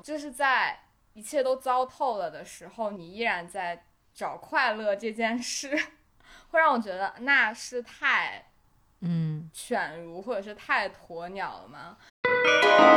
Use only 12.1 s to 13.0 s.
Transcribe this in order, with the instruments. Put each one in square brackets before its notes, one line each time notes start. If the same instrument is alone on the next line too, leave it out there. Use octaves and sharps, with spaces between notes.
[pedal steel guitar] B4
[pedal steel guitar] D#4 D5 [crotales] F6 F#6
[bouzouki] G#3 F4 [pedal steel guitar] B5
[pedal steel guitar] A3 E4 [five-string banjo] D#4 F#5 [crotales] D#6